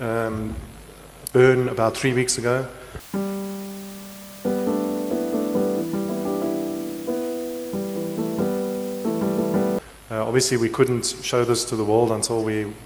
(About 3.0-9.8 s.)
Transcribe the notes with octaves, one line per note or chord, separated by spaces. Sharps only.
G3
G3 B3
A3 D4
B3 E4
A3 D4
G3 B3
E3
G3
B3 E4
D4 G4
B3 E4
B3 E4
G3
E3
E3 A3
G3 B3
E3 A3
G3
E3 A3
G3 B3